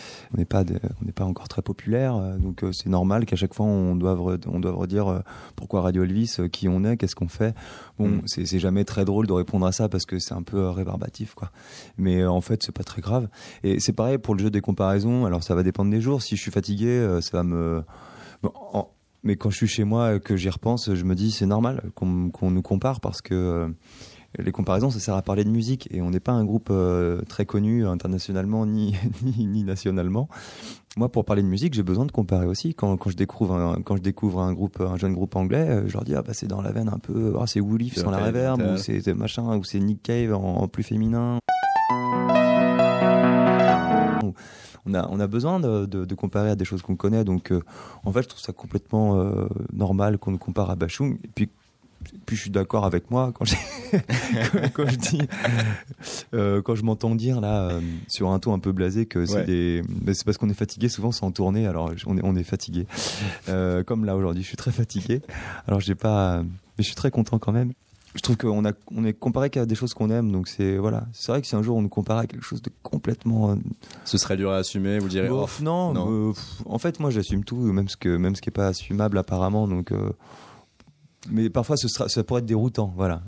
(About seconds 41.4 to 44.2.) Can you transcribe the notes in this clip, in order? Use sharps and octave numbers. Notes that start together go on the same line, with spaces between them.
F#5
G5
A5
B2 B5
F#3 B3
E5
B2 D#5
F#3 B3
B2 E5
F#3 B3
B2
F#3 B3
E5
E2 F#5
D#3 A3